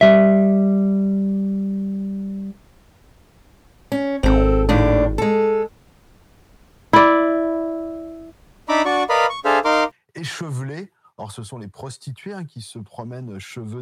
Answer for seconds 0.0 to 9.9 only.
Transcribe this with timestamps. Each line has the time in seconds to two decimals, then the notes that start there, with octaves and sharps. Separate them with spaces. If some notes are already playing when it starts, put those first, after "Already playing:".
0.01 G3 E5
3.92 C#4
4.23 G#1 C4 A4
4.69 D#2 A2 D4
5.18 G#3 A4
6.93 E4 D5
8.69 D4 D#4 E5 A#5 B5 D6
8.85 D4 F#4 D5 C#6
9.09 A#4 B4 D5 D#5 F5 B5
9.30 C#6
9.45 D4 G#4 A4 C5 E5 F5
9.65 D#4 A#4 F5 C6 D6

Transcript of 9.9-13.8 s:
échevelées. Or ce sont les prostituées hein, qui se promènent cheveux